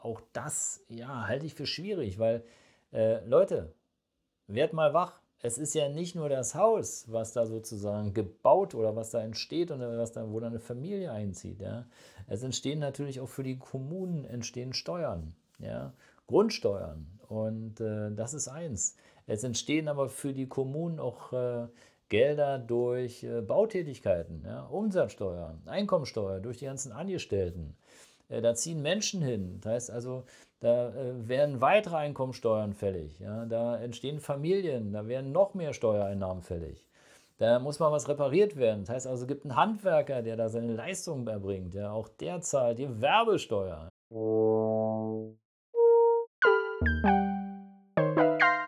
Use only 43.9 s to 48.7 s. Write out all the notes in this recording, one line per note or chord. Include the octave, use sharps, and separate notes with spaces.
A2
A#4
G4 A4 B5 F6
D#2 G6
G3 F#5 G5
D#3 C5 C#5
D#4 B4 E5 F5
F5 C6 F6 G6 A#6 C7